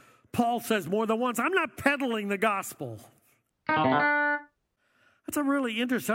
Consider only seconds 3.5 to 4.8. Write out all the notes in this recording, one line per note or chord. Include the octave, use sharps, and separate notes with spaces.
D#4
D#3
C3
D3
D4